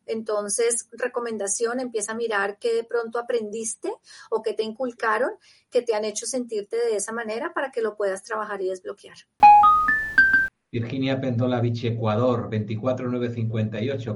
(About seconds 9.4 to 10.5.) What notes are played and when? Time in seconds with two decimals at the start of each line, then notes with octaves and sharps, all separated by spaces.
9.43 G#5
9.63 D#6
9.88 A6
10.18 G6
10.33 G6